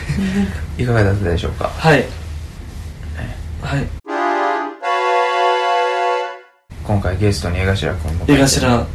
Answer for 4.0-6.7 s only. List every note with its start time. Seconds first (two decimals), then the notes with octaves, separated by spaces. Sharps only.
4.07 D4 E4 F4 G4 G#4
4.82 F#4 B4 C#5 F5 A5 B5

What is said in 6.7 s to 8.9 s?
今回ゲストに江頭君も。江頭。